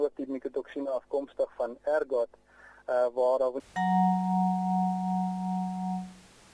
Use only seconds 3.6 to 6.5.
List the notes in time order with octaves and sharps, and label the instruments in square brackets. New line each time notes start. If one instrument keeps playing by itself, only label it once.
[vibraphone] F#3 F#5 A#5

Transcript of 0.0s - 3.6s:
ook die mikotoksine afkomstig van ergot uh, waar daar